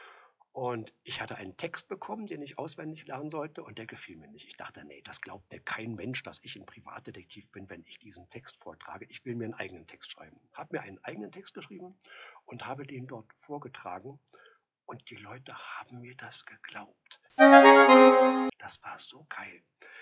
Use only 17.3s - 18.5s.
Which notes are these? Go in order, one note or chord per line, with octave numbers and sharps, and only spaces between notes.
C#4 D#5 G5
F5 G#5
G#4 A#5 C#6
C#6 F6
C4 C6 D#6